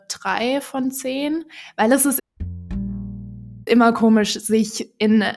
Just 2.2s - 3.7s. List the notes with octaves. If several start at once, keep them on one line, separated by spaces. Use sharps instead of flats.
F2
A#1 G3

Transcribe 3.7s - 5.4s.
immer komisch, sich in